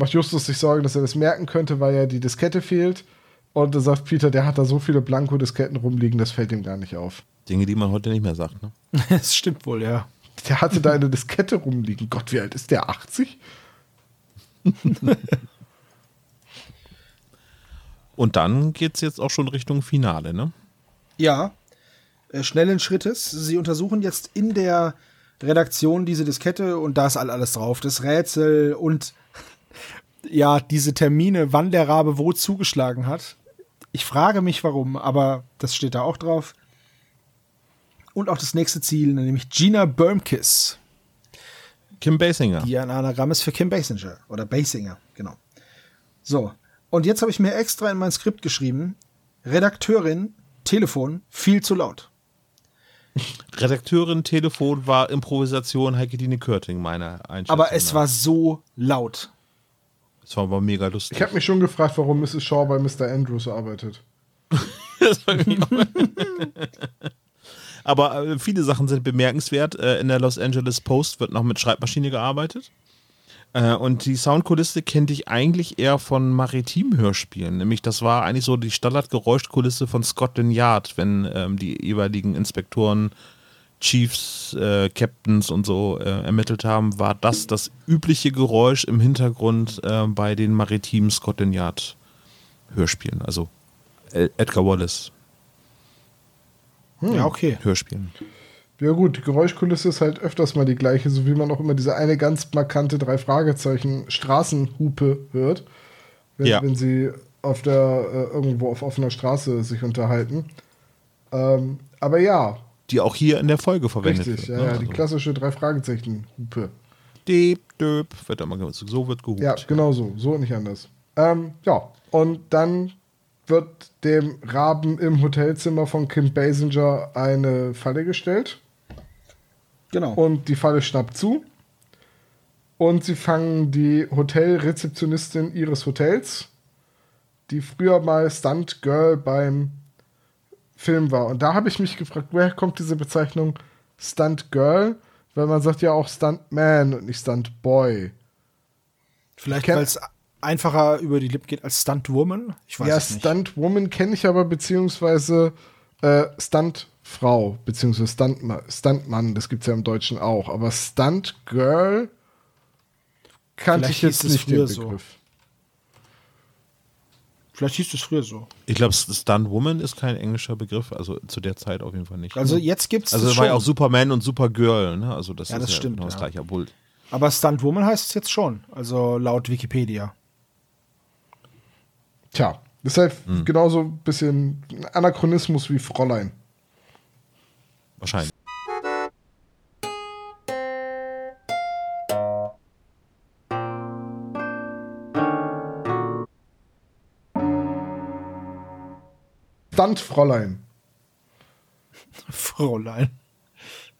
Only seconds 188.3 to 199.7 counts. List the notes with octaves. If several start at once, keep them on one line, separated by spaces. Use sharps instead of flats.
B5 D#6
F#4 G#4 A4 G#5
D4 F#4 A4 B4 E6
G#4
C4
F5
G#2
A#2 C4
D4 C5
D3 D#3 C#4
A#2 F#4
F#2 D3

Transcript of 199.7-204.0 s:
Stuntfräulein. Fräulein.